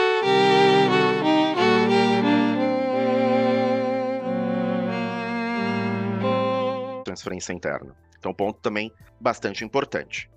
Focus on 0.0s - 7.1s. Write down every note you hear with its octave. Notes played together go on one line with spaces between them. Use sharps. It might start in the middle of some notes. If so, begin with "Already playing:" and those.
Already playing: F#4 A4
C3 D#3 G3 G4 A#4
F#4 A4
D#4 G4
A#2 G3 F#4 A4
G4 A#4
A#3 D4
C4
A#2 G3
A#2 F#3 C4
A#3
A2 G3
C4